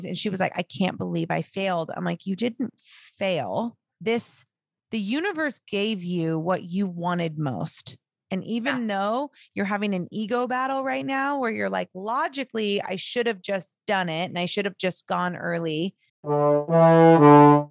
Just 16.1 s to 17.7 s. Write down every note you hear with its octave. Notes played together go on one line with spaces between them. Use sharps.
D3
E3
D3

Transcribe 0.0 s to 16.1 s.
And she was like, I can't believe I failed. I'm like, you didn't fail. This, the universe gave you what you wanted most. And even yeah. though you're having an ego battle right now where you're like, logically, I should have just done it and I should have just gone early.